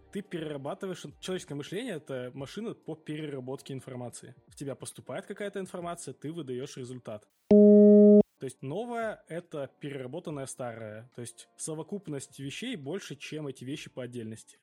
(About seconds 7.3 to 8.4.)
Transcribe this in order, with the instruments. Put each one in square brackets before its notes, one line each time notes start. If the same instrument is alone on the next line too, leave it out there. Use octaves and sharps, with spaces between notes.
[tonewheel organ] G#3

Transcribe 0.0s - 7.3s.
ты перерабатываешь... Человеческое мышление— это машина по переработке информации. В тебя поступает какая-то информация, ты выдаешь результат.